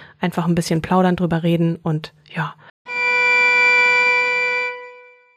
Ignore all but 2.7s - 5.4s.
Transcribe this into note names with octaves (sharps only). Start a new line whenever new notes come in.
B4 D7